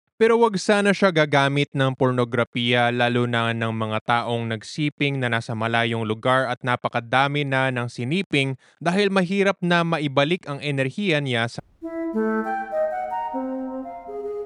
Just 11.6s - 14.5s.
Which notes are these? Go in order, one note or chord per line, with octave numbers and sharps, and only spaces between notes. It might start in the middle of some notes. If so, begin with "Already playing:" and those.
E4
A3
G5
D#5
F#5
A#5
C4
F5
G#4
G#4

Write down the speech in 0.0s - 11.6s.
Pero wag sana siya gagamit ng pornografiya lalo na ng mga taong nagsiping na nasa malayong lugar at napakadami na ng siniping dahil mahirap na maibalik ang enerhiya niya sa